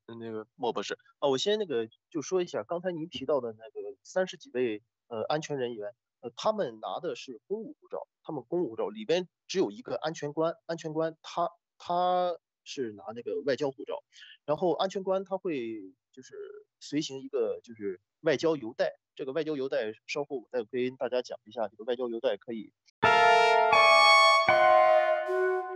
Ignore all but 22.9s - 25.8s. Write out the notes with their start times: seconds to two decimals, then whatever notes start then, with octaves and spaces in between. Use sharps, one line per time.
23.04 A4 A#4 E5 F5
23.73 D5 E5 G#5 C#6
24.49 F4 D#5 F#5 C6
25.27 F#4